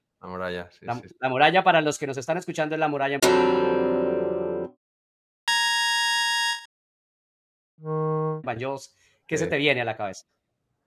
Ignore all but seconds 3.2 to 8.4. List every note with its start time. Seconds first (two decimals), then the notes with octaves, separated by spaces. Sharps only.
3.22 F2 D3 F#3 G3 C4
5.48 A#5 G#6
7.79 D#3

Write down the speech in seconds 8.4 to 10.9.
Banjos. ¿Qué se te viene a la cabeza?